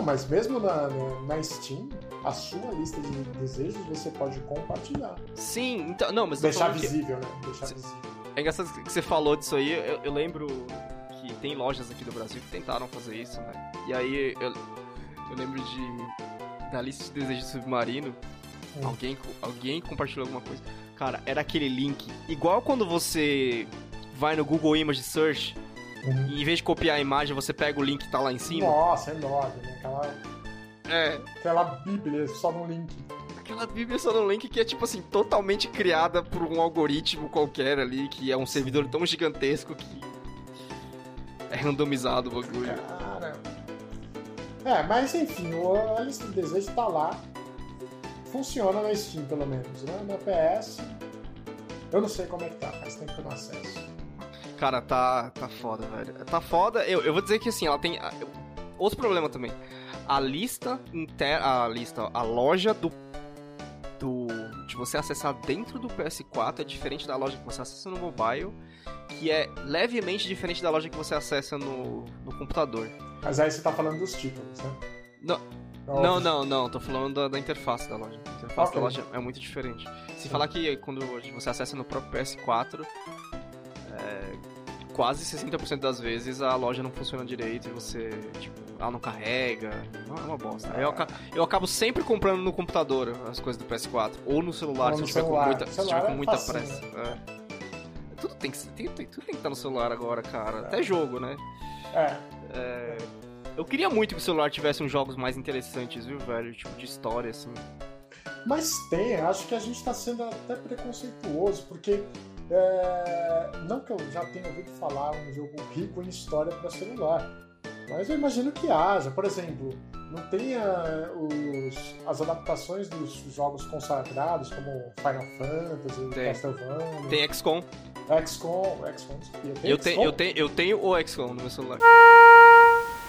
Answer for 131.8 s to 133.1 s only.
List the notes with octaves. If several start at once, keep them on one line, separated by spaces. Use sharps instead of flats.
A#4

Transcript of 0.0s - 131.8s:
mas mesmo na, na, Steam, a sua lista de desejos você pode compartilhar. Sim, então. Não, mas. Deixar visível, que... né? Deixar visível. É engraçado que você falou disso aí, eu, eu, lembro que tem lojas aqui do Brasil que tentaram fazer isso, né? E aí eu, eu lembro de. Da lista de desejos submarino. Hum. Alguém, alguém compartilhou alguma coisa. Cara, era aquele link. Igual quando você vai no Google Image Search Uhum. E em vez de copiar a imagem, você pega o link que tá lá em cima. Nossa, é enorme, né? Aquela. É. Aquela bíblia só no link. Aquela bíblia só no link que é, tipo assim, totalmente criada por um algoritmo qualquer ali, que é um servidor tão gigantesco que. É randomizado o bagulho. Cara. É, mas enfim, a lista de desejos tá lá. Funciona na Steam, pelo menos, né? Na PS. Eu não sei como é que tá, faz tempo que eu não acesso. Cara, tá, tá foda, velho. Tá foda. Eu, eu vou dizer que assim, ela tem. Outro problema também. A lista inter... A lista, a loja do. De você acessar dentro do PS4 é diferente da loja que você acessa no mobile. Que é levemente diferente da loja que você acessa no, no computador. Mas aí você tá falando dos títulos, né? Não. Não, não, não, tô falando da, da interface da loja. A interface okay. da loja é muito diferente. Se falar que quando você acessa no próprio PS4, é, quase 60% das vezes a loja não funciona direito e você, tipo, ela não carrega. Não, é uma bosta. Eu, eu acabo sempre comprando no computador as coisas do PS4. Ou no celular, ou se, no tiver celular. Com muita, se tiver com é muita pressa. É. Tudo tem, que, tem, tem, tudo tem que estar no celular agora, cara. Até jogo, né? É. é. Eu queria muito que o celular tivesse uns jogos mais interessantes, viu, velho? Tipo, de história, assim. Mas tem, acho que a gente tá sendo até preconceituoso, porque é, não que eu já tenha ouvido falar um jogo rico em história para celular, mas eu imagino que haja. Por exemplo, não tenha os, as adaptações dos jogos consagrados, como Final Fantasy, tem. Castlevania. Tem XCOM. XCOM, XCOM. Eu, tenho, eu, tenho, eu tenho o XCOM no meu celular.